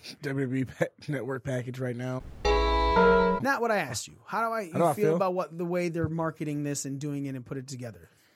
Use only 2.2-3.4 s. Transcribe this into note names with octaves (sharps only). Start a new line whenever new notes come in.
A1 E4 G#4 B4 G#5
F#3 A#4 E5